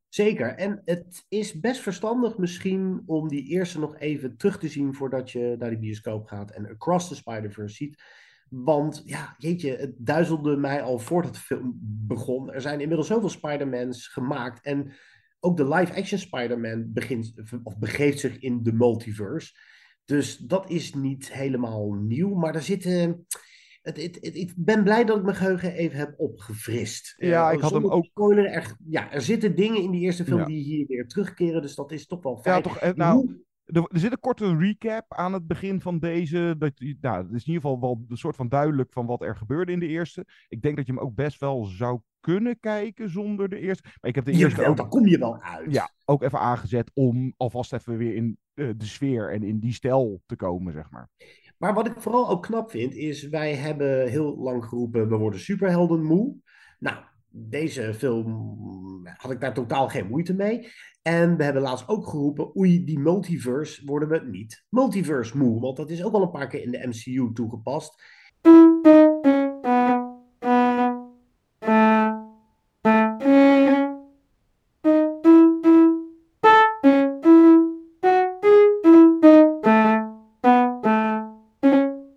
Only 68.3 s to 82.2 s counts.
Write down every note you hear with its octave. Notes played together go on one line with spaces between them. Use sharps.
E4
D#4
C#4
B3
B3
A3
A3
C#4
D#4
E4
E4
A4
C#4
E4
F#4
G#4
E4
D#4
A3
B3
A3
C#4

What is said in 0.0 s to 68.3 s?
Zeker. En het is best verstandig misschien om die eerste nog even terug te zien voordat je naar de bioscoop gaat en Across the Spider-Verse ziet. Want ja, jeetje, het duizelde mij al voordat de film begon. Er zijn inmiddels zoveel Spider-Mans gemaakt. En ook de live-action Spider-Man begint, of begeeft zich in de multiverse. Dus dat is niet helemaal nieuw. Maar er zitten. Het, het, het- ik ben blij dat ik mijn geheugen even heb opgefrist. Ja, Eh, ik had hem ook- er, ja, er zitten dingen in die eerste film Ja. die hier weer terugkeren. Dus dat is toch wel fijn. Ja, toch, eh, nou, er, er zit een korte recap aan het begin van deze. Dat, nou, het is in ieder geval wel een soort van duidelijk van wat er gebeurde in de eerste. Ik denk dat je hem ook best wel zou kunnen kijken zonder de eerste. Maar ik heb de eerste Jawel, ook, daar kom je wel uit. ja, ook even aangezet om alvast even weer in eh, de sfeer en in die stijl te komen, zeg maar. Maar wat ik vooral ook knap vind, is wij hebben heel lang geroepen, we worden superhelden moe. Nou, deze film had ik daar totaal geen moeite mee. En we hebben laatst ook geroepen, oei, die multiverse worden we niet multiverse moe. Want dat is ook al een paar keer in de MCU toegepast.